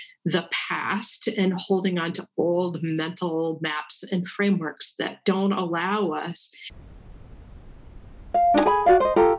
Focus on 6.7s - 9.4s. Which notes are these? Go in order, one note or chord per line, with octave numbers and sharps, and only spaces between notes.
F5
D4 D#4 G4 G#5
G#4 G#5 B5
F#4 D5 F5
C5 D#5
F4 G4 A4 A#5